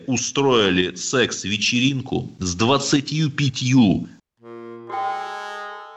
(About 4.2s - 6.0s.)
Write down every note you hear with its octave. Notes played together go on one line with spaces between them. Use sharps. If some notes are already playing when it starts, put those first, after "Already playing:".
A#2
G#3 F#4 A4 G5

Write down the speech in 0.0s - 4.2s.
устроили секс-вечеринку с 25